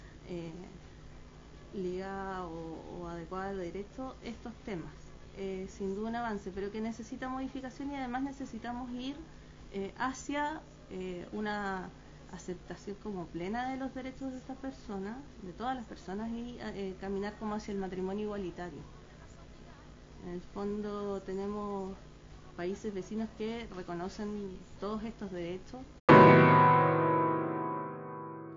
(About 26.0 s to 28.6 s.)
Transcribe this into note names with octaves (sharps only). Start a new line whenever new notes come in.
A2 C3 D#3 F#3 B3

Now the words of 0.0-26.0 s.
eh, ligada o, adecuada de derecho estos temas. Eh, sin duda un avance, pero que necesita modificación y además necesitamos ir eh, hacia una aceptación como plena de los derechos de estas personas, de todas las personas, y eh, caminar como hacia el matrimonio igualitario. En el fondo tenemos países vecinos que reconocen todos estos derechos